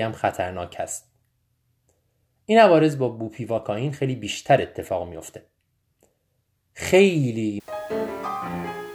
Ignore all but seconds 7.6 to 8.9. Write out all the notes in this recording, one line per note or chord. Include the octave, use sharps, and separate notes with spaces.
D#5 G#5
D#1 A3 C#4
G3
G5 C6 D6 D#6
A#1 F2
G#4 G#5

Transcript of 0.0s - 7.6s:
هم خطرناک است. این عوارض با بوپیواکاین خیلی بیشتر اتفاق میافته. خیلی